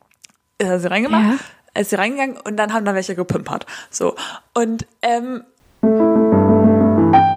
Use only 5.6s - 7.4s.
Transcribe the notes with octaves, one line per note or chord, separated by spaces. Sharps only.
A3
E4
A3
G2
A3
A3
A3
E3
G5